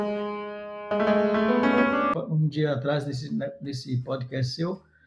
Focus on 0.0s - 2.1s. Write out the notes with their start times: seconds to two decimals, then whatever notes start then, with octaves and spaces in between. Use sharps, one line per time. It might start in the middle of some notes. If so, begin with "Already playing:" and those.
Already playing: G#3
0.91 G#3
1.00 A3
1.07 G#3
1.34 A3
1.48 B3
1.63 C#4
1.73 B3
1.78 C#4
1.93 D4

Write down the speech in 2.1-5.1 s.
um dia atrás nesse, né, nesse podcast seu,